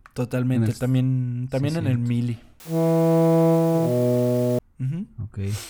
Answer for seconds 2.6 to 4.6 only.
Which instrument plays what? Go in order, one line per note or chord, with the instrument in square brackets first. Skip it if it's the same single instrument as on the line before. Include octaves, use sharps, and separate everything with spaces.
[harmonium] E3
D3
B2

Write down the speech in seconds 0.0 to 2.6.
Totalmente. El- También, también Sí, en el melee.